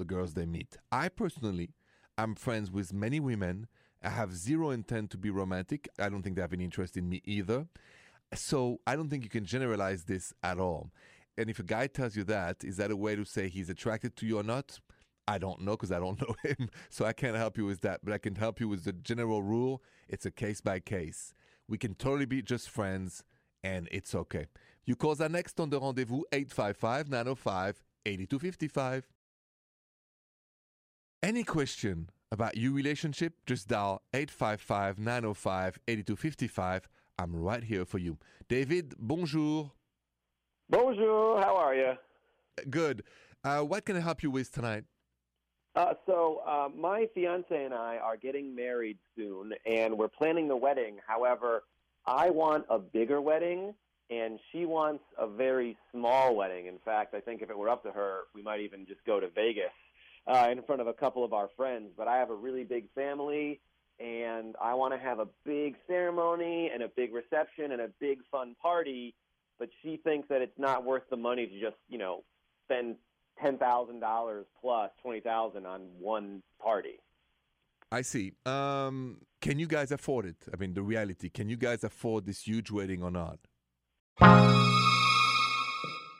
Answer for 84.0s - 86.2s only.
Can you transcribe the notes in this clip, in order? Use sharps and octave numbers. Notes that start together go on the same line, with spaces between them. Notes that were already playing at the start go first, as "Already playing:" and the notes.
B2 F3 F#3 G#3 C#6 D#6 E6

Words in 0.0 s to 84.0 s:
the girls they meet. I personally am friends with many women. I have zero intent to be romantic. I don't think they have any interest in me either. So I don't think you can generalize this at all. And if a guy tells you that, is that a way to say he's attracted to you or not? I don't know because I don't know him. So I can't help you with that. But I can help you with the general rule. It's a case by case. We can totally be just friends and it's okay. You calls are next on the rendezvous 855 905 8255. Any question about your relationship, just dial 855 905 8255. I'm right here for you. David, bonjour. Bonjour, how are you? Good. Uh, what can I help you with tonight? Uh, so, uh, my fiance and I are getting married soon, and we're planning the wedding. However, I want a bigger wedding, and she wants a very small wedding. In fact, I think if it were up to her, we might even just go to Vegas uh, in front of a couple of our friends. But I have a really big family, and I want to have a big ceremony and a big reception and a big fun party. But she thinks that it's not worth the money to just, you know, spend ten thousand dollars plus twenty thousand on one party. I see. Um, can you guys afford it? I mean, the reality. Can you guys afford this huge wedding or not?